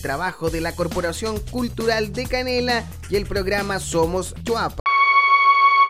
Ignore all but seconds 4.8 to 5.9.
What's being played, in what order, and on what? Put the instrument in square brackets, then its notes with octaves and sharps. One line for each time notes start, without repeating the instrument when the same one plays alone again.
[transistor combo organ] C#6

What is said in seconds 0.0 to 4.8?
trabajo de la Corporación Cultural de Canela y el programa Somos